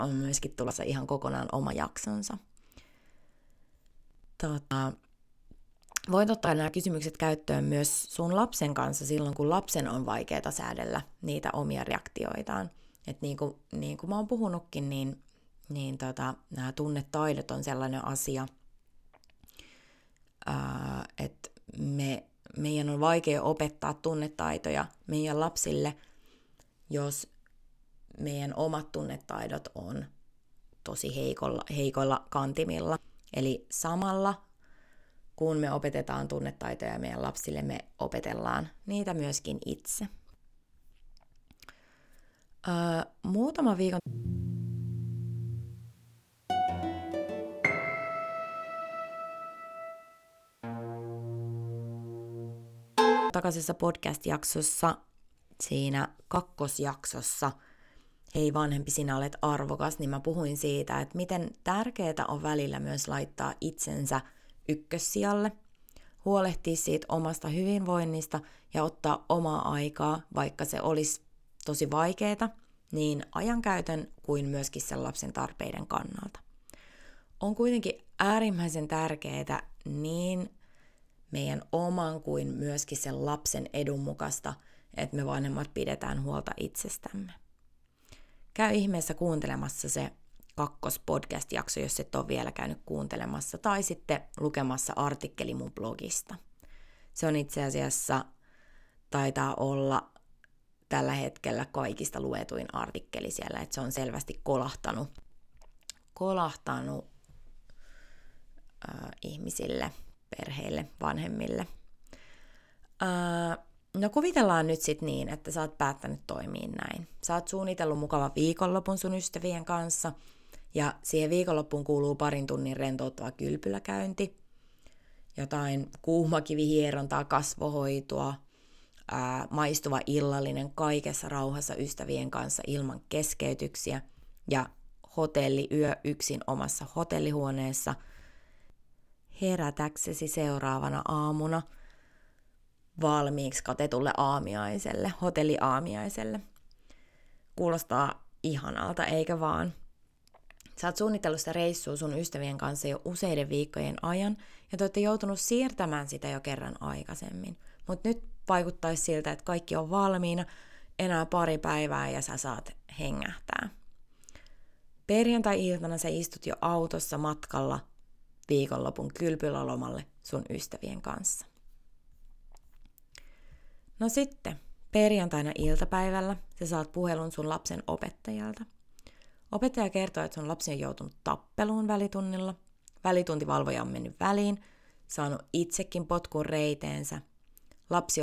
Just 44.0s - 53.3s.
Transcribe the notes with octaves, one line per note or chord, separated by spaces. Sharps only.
A#2
F2
F#5
F2
E4
D5
A3
E5 C7
A#2
B3 A4 C5 G#5